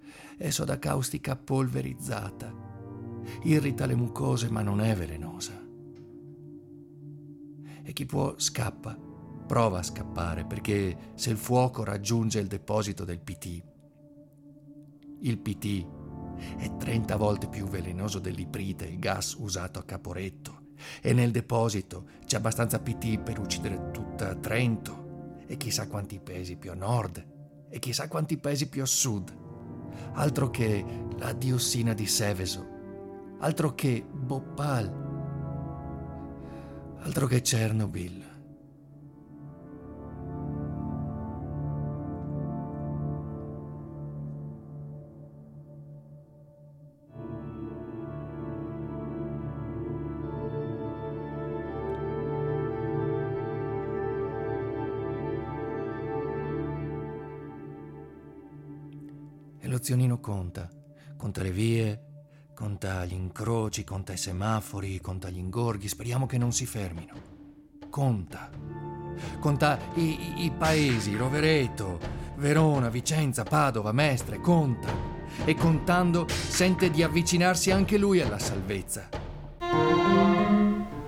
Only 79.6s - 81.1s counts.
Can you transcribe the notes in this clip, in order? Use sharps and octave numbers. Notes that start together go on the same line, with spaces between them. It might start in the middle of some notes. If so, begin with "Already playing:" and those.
Already playing: F4
D#3
F3
G3
F3
G#3
D3